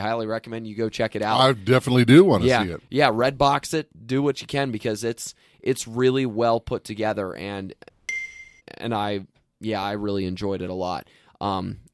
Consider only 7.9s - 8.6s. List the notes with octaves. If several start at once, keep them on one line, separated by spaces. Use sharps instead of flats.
C7